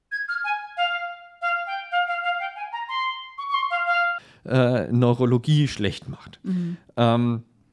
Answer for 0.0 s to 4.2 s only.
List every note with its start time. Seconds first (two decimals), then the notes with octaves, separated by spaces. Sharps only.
0.12 G#6
0.29 F6
0.44 G#5
0.77 F5
1.41 F5
1.67 G5
1.92 F5
2.08 F5
2.24 F5
2.40 G5
2.56 G#5
2.72 A#5
2.89 C6
3.38 C#6
3.49 C#6
3.54 C6
3.70 F5
3.87 F5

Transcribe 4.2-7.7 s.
äh, Neurologie schlecht macht. Mhm. Ähm,